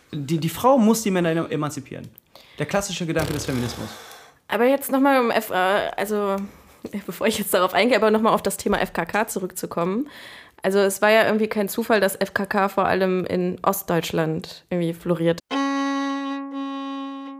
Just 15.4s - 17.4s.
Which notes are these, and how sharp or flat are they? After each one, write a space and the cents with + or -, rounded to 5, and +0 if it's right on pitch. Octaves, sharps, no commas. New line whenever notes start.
C#4 -5
C#4 -20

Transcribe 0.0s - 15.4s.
Die, die Frau muss die Männer emanzipieren. Der klassische Gedanke des Feminismus. Aber jetzt nochmal um F, äh, also bevor ich jetzt darauf eingehe, aber nochmal auf das Thema FKK zurückzukommen. Also es war ja irgendwie kein Zufall, dass FKK vor allem in Ostdeutschland irgendwie floriert